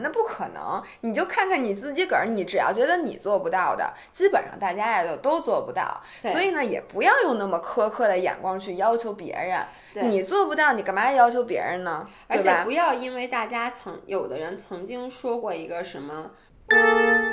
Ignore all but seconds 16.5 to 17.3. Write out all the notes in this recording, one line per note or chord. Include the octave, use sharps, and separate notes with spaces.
A#3 G#4 A4 A6